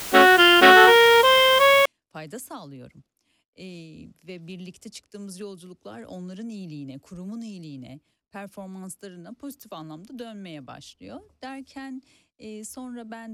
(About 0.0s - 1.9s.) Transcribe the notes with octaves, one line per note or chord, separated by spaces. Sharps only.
A3 C#4 F#4
F4
A3 C#4 F#4
A4
A#4
C5
C#5